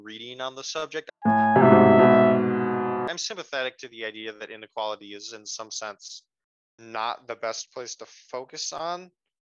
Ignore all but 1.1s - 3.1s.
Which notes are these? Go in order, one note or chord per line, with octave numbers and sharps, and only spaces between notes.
A2 G#5
C3
G#2 B2 E5
G#2 B2
G#2 B2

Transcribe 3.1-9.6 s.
I'm sympathetic to the idea that inequality is in some sense not the best place to focus on.